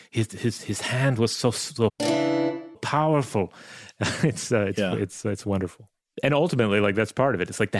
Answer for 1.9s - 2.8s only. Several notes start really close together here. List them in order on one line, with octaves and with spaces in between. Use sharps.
D4 C#3 E3 E4